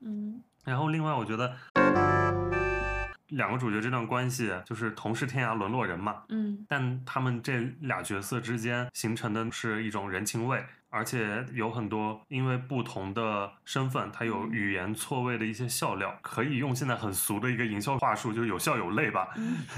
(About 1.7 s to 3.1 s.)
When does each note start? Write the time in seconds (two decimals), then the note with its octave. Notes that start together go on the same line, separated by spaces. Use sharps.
1.76 G1 A#4 C5 C#5 F#5 A5
1.94 G1 F3 E4 F#4 A4 D5
2.52 D5 G5 A5